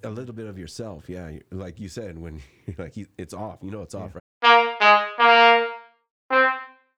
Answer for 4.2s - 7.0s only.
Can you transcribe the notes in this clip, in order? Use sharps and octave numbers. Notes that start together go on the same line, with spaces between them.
A#3
G#3
A#3
C4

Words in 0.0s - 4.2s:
A little bit of yourself, yeah. Like you said, when you're like you- it's off, you know it's off, Yeah.